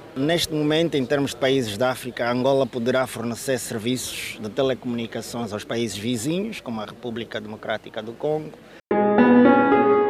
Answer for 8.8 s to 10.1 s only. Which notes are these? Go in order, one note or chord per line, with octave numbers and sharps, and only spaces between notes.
G#3
B3
C#4
G#4